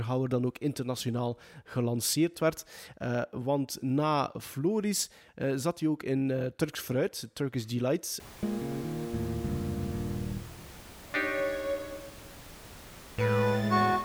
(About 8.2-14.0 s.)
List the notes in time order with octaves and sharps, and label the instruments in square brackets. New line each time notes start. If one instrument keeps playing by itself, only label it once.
[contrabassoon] A#2 [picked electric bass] G#3
[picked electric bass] C#3
D#3
D#2 A2
F1 C#2 G2
D#1 G2
[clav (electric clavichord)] D4 D#4 G4 [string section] C#5
[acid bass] A2 [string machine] G#3 A6 [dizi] B4
[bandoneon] E2 F#4 [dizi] C#6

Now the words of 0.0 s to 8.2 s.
Hauer dan ook internationaal gelanceerd werd. Eh, want na Floris eh, zat hij ook in Turks Fruit, Turkish Delight,